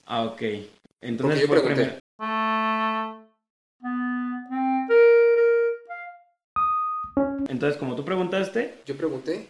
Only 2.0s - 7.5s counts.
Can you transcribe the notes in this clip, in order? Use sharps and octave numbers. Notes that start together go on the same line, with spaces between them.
A3
B3
C4
A#4
A#4
F5
D#6
C#4